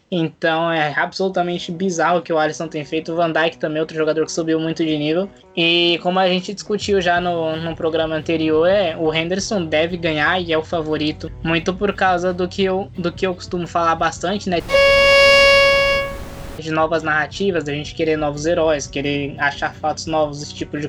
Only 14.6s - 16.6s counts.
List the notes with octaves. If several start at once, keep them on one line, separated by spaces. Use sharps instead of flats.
C#5